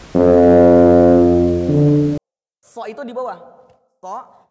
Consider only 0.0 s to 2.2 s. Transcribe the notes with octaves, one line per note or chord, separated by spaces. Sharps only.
F2
D3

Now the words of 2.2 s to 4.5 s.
So itu di bawah. So